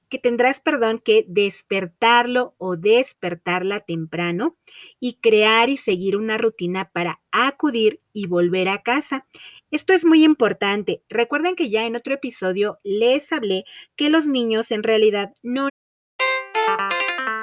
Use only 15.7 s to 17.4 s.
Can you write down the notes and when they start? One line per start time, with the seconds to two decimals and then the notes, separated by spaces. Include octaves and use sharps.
16.20 G4 C5
16.55 F4 A4
16.68 G3
16.79 G3
16.91 F4 C5
17.00 G4
17.08 F4
17.18 C4
17.27 A3